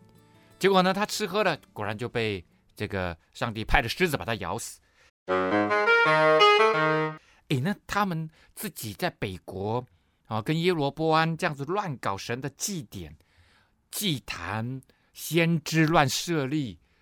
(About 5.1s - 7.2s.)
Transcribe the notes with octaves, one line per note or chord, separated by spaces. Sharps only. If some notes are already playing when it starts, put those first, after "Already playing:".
F#2
G#2
G#3
A#4
D#3
G#4
A3
D#3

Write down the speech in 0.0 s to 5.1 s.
结果呢，他吃喝了，果然就被。”这个上帝派的狮子把他咬死，